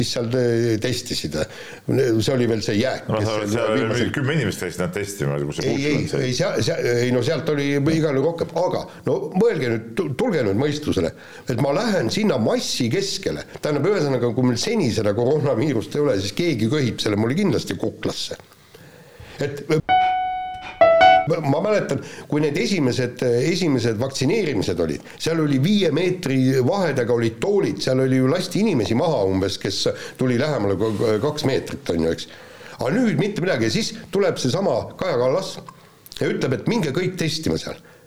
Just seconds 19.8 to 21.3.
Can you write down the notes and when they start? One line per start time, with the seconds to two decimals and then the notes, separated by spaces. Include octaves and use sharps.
19.89 F#5
20.81 E5
21.01 F#5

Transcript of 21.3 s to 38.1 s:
ma mäletan, kui need esimesed, esimesed vaktsineerimised olid, seal oli viie meetri vahedega olid toolid, seal oli ju lasti inimesi maha umbes, kes tuli lähemale kaks meetrit, on ju, eks. aga nüüd mitte midagi ja siis tuleb seesama Kaja Kallas ja ütleb, et minge kõik testima seal.